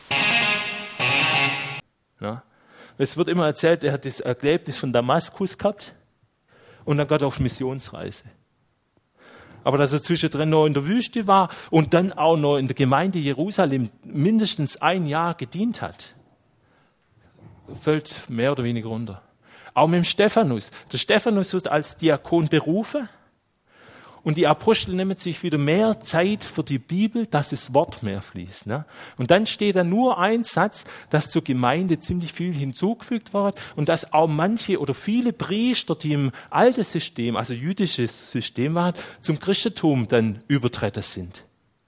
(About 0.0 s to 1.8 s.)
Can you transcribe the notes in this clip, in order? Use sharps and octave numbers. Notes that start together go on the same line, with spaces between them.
C#3
A#3
G#3
A#3
G#3
B2
C#3
D#3
C#3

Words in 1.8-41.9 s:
Ja? Es wird immer erzählt, er hat das Erlebnis von Damaskus gehabt und dann Gott auf Missionsreise. Aber dass er zwischendrin noch in der Wüste war und dann auch noch in der Gemeinde Jerusalem mindestens ein Jahr gedient hat, fällt mehr oder weniger runter. Auch mit dem Stephanus. Der Stephanus wird als Diakon berufen und die Apostel nehmen sich wieder mehr Zeit für die Bibel, dass das Wort mehr fließt. Ne? Und dann steht da nur ein Satz, dass zur Gemeinde ziemlich viel hinzugefügt wird und dass auch manche oder viele Priester, die im alten System, also jüdisches System waren, zum Christentum dann übertreten sind.